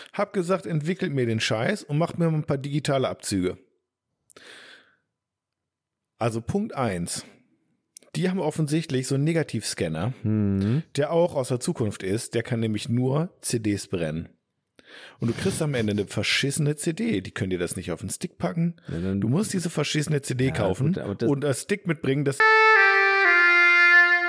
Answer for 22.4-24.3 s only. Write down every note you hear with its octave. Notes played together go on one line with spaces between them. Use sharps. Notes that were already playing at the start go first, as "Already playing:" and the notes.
Already playing: A4
G4
F4